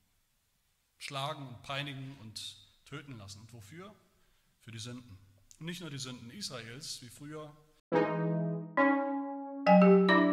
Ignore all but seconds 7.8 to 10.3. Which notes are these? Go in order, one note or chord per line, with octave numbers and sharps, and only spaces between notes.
E3 G#3 D#4
C#4 D#4
F#3 G5 G#5
G4
D4 E4 D5 D6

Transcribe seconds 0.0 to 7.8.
schlagen und peinigen und töten lassen. Und wofür? Für die Sünden. Und nicht nur die Sünden Israels wie früher,